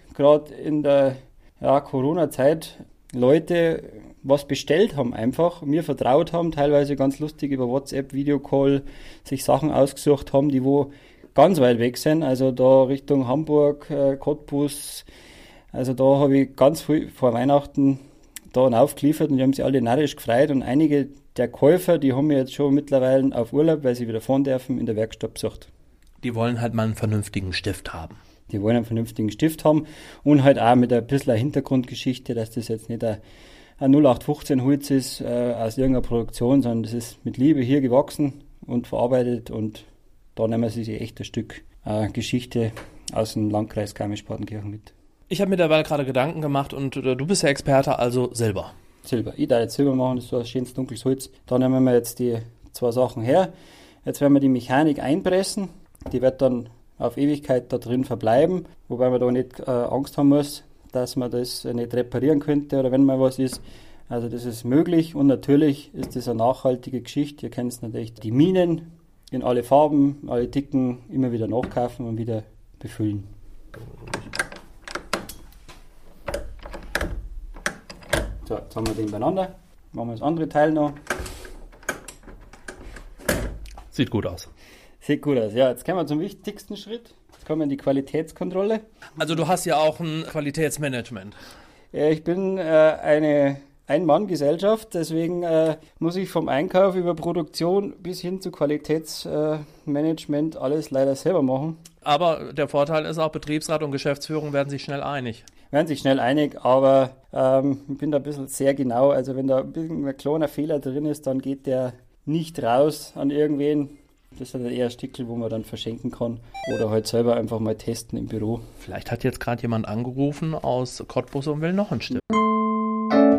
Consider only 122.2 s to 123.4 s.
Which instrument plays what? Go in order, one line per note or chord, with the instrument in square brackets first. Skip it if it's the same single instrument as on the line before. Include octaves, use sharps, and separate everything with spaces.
[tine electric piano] A3 C6
A3 C#4 D5 E5 F#5